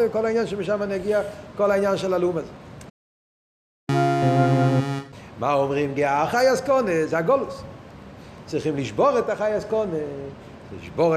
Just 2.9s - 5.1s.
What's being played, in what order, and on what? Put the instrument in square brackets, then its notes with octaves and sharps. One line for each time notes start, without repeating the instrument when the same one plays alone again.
[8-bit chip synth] C#3 [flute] F4
[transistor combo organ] C3